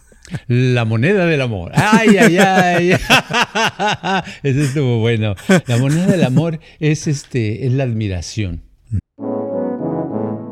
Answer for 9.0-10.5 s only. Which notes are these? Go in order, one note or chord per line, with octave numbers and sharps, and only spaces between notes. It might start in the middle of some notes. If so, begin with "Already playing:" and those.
A2 G#3 B3 C#4
G#2 F#3 B3
F#2 C#3 E3 G#3 B3 D#4
A2 G#3 B3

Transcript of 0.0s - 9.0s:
La moneda del amor. Ay, ay, ay. Eso estuvo bueno. La moneda del amor es este, es la admiración,